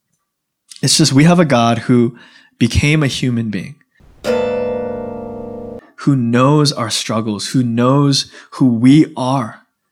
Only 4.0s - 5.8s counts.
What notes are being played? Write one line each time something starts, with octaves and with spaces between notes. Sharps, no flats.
D2 G#2 A#3 B4 A5